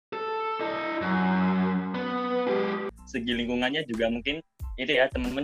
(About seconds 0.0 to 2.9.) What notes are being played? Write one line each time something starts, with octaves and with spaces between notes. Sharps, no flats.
A4
E4 D#5
F#2
B3
G#3 G4